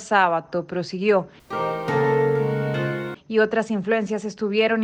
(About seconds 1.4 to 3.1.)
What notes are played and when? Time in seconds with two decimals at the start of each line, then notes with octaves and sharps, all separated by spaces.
1.50 E3 D#4 G4 A#4 C5
1.88 C#3 F#3 A#3 A4
2.35 G#3 D#4 F#4 A#4
2.74 F4 C5 F#5